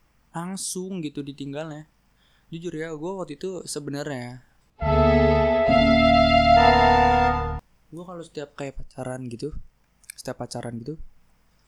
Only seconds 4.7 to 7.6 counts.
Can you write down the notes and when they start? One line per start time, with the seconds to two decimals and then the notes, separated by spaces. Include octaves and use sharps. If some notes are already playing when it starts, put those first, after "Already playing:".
4.82 D2 A#3 B3 G#4 A4 E5
5.68 D1 A#3 C#4 F5
6.56 B3 A#4 A5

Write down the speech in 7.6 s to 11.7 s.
gue kalau setiap kayak pacaran gitu setiap pacaran gitu